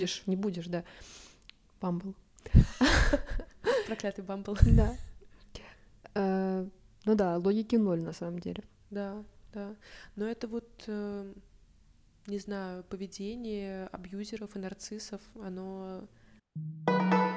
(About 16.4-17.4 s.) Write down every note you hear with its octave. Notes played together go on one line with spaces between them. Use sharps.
D#3
F#3 B4
A#4
A4 B4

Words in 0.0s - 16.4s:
будешь, не будешь, да. Бамбл. Проклятый бамбл. Да. Э, ну да, логики ноль на самом деле. Да, да. Но это вот, э, не знаю, поведение абьюзеров и нарциссов, оно...